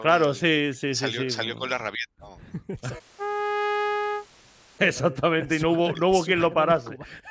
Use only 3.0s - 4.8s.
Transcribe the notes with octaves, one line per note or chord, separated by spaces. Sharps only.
G#4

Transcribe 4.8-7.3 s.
Exactamente, y no hubo, no hubo quien lo parase.